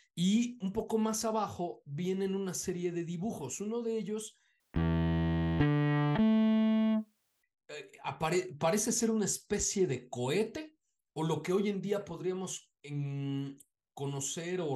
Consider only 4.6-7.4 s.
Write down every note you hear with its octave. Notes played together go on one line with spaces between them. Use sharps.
E2
D3
A3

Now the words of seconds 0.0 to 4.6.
Y un poco más abajo vienen una serie de dibujos. Uno de ellos